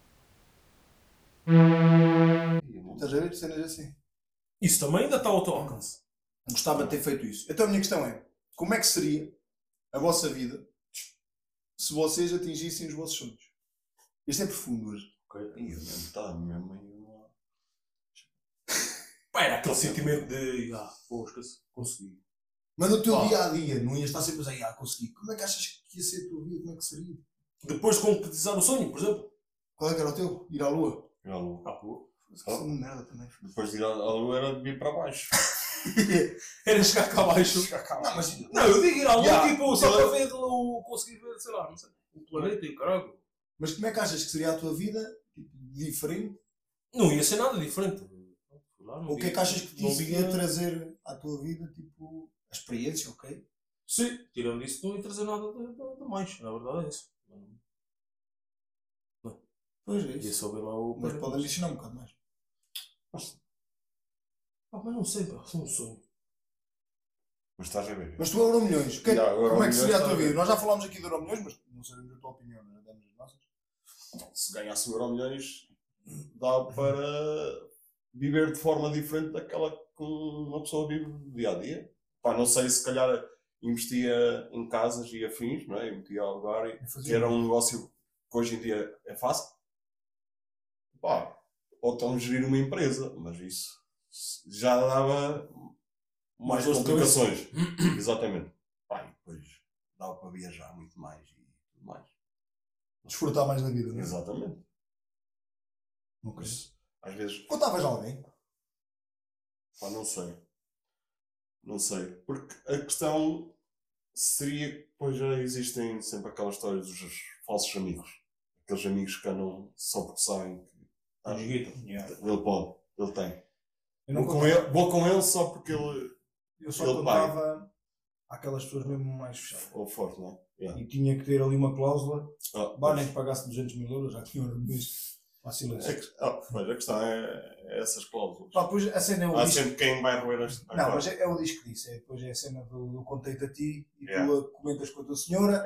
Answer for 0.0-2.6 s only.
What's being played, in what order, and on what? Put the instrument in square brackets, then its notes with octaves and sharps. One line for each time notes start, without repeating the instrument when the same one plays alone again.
[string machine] E3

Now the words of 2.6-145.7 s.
Estás a ver? Cenas assim. isso também ainda está ao teu alcance. Gostava de ter feito isso. Então a minha questão é: como é que seria a vossa vida se vocês atingissem os vossos sonhos? Isto é profundo hoje. Ok. Está, mesmo Pá, era aquele sentimento de. Ah, pô, esqueci, consegui. Mas no teu Ah. dia a dia, não ias estar sempre a dizer, ah, consegui. Como é que achas que ia ser a tua vida? Como é que seria? Depois de concretizar o sonho, por exemplo. Qual é que era o teu? Ir à lua? Ir à lua. Ah, pô. Isso é uma merda também. Depois de ir à à lua era de vir para baixo. Era chegar cá abaixo. Não, mas Não, eu digo ir à lua, Yeah. tipo, só para ver o. conseguir ver, sei lá, não sei. O planeta e o caralho. Mas como é que achas que seria a tua vida tipo, diferente? Não ia ser nada diferente. Lá, não Ou o que é que achas que te não ia trazer à tua vida, tipo, a experiência, ok? Sim, tirando isso, não ia trazer nada de, de- de mais. Na verdade é isso. Pois é Ia isso. ver lá o. Mas pode adicionar um bocado mais. Ah, mas não sei, pá, é um sonho. Mas estás a ver. Mas tu Euro Milhões, que é- Já, o Euro como é que seria a tua vida? Nós já falámos aqui de Euro Milhões, mas não sabemos a tua opinião, não damos as nossas. Se ganhasse o Euro Milhões, dá para viver de forma diferente daquela que uma pessoa vive dia a dia. Pá, não sei, se calhar investia em casas e afins, não é? E metia a lugar e que era um negócio que hoje em dia é fácil. Pá, ou então gerir uma empresa, mas isso já dava mais duas complicações. Exatamente. Pá, e depois dava para viajar muito mais e tudo mais. Desfrutar mais da vida, não é? Exatamente. Ok. Mas, às vezes, Contavas a alguém? pá, não sei. Não sei. Porque a questão seria que depois já existem sempre aquelas histórias dos falsos amigos. Aqueles amigos que andam só porque sabem que ah, ele pode, ele tem. Eu não Vou com, ele, vou com ele só porque ele Eu só Ele contava àquelas pessoas mesmo mais fechadas. é forte, não é? Yeah. E tinha que ter ali uma cláusula. Ah, Bah, nem que pagasse 200 mil euros, já tinha Euro Milhões. Fácil É ah, pois, a questão é, é essas cláusulas. Pá, pois a cena é o Há disco. sempre quem vai roer as. Não, mas é, é o disco que disse. É, depois é a cena do eu contei-te a ti e Yeah. tu a comentas com a tua senhora.